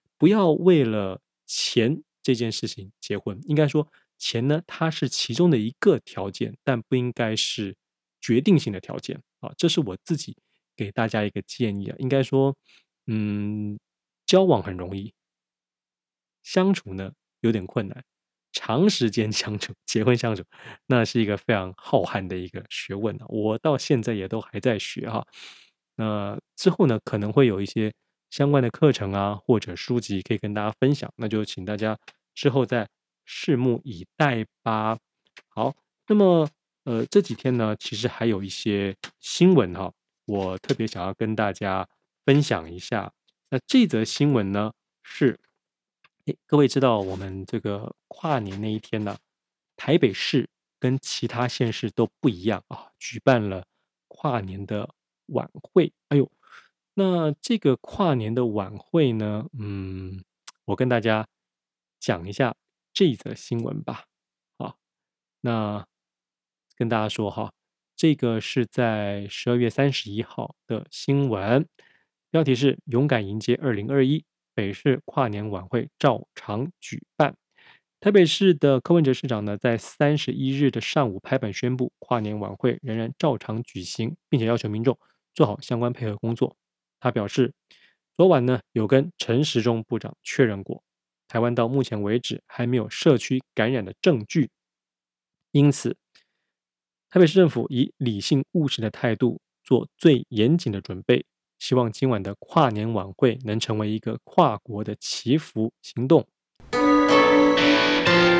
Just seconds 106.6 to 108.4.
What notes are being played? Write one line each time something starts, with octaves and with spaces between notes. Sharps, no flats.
B3 D4 C#5 B6
B2 F#3 A4
A2 E3
F3 A#4 G5 A5 C7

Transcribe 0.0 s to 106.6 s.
不要为了钱这件事情结婚。应该说，钱呢，它是其中的一个条件，但不应该是决定性的条件啊！这是我自己。给大家一个建议啊，应该说，嗯，交往很容易，相处呢有点困难，长时间 相处，结婚相处，那是一个非常浩瀚的一个学问啊。我到现在也都还在学哈。那之后呢，可能会有一些相关的课程啊，或者书籍可以跟大家分享，那就请大家之后再拭目以待吧。好，那么呃这几天呢，其实还有一些新闻哈，我特别想要跟大家分享一下。那这则新闻呢是，诶，各位知道我们这个跨年那一天呢，台北市跟其他县市都不一样啊，举办了跨年的晚会。哎呦，那这个跨年的晚会呢，嗯，我跟大家讲一下这则新闻吧。啊，那跟大家说哈，这个是在十二月三十一号的新闻。标题是“勇敢迎接二零二一，北市跨年晚会照常举办”。台北市的柯文哲市长呢，在三十一日的上午拍板宣布，跨年晚会仍然照常举行，并且要求民众做好相关配合工作。他表示，昨晚呢有跟陈时中部长确认过，台湾到目前为止还没有社区感染的证据，因此台北市政府以理性务实的态度做最严谨的准备。希望今晚的跨年晚会能成为一个跨国的祈福行动，